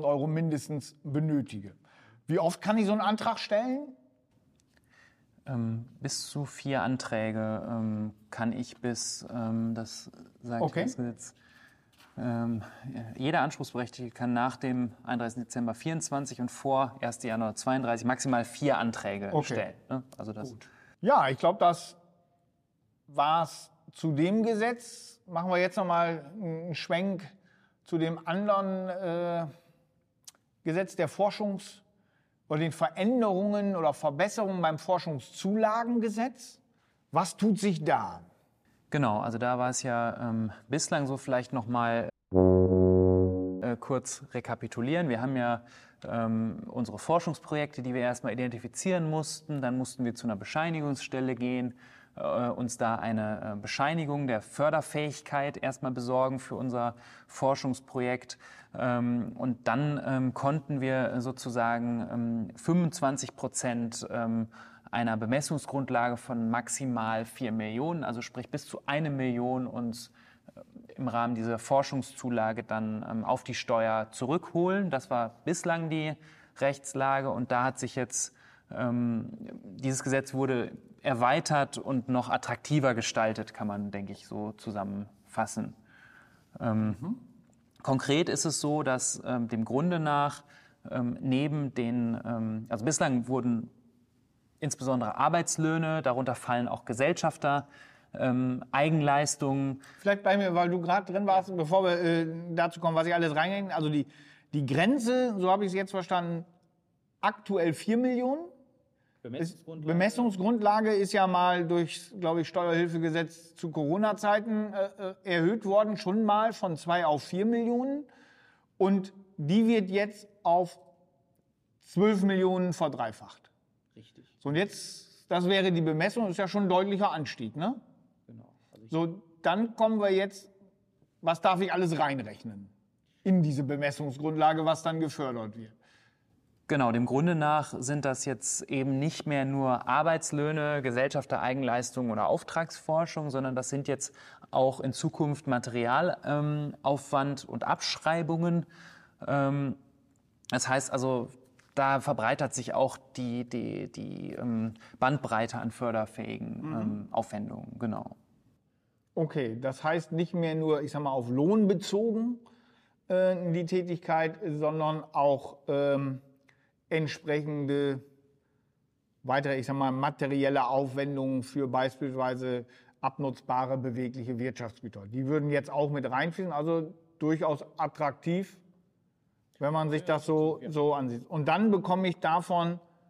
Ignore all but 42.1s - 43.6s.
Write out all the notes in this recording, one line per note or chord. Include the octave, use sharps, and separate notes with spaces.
F#2
F#2